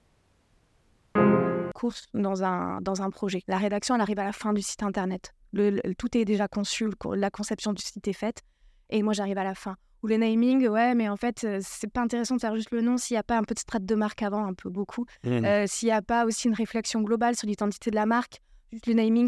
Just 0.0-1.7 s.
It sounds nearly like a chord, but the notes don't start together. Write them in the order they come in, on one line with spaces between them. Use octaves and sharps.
G#3 F3 C3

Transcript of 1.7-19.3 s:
course dans un, dans un projet. La rédaction, elle arrive à la fin du site internet. Tout est déjà conçu, la conception du site est faite. Et moi, j'arrive à la fin. Ou le naming, ouais, mais en fait, euh, c'est pas intéressant de faire juste le nom s'il n'y a pas un peu de strate de marque avant, un peu beaucoup. Mmh. Euh, s'il n'y a pas aussi une réflexion globale sur l'identité de la marque. Juste le naming,